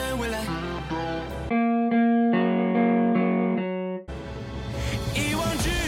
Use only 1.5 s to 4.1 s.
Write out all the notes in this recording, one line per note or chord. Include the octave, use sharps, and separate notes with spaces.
A#3
A#3
F#3
A#3
F#3
F#3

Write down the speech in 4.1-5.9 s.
一往直